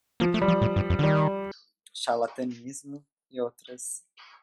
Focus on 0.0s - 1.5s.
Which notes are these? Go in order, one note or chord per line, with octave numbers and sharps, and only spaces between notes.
F3 A#3
A3
G3
F3
A2
G2
F2
D3
D#3 G3